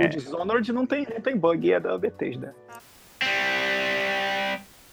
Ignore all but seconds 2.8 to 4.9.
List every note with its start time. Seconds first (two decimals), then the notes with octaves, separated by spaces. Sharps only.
3.22 G3 C4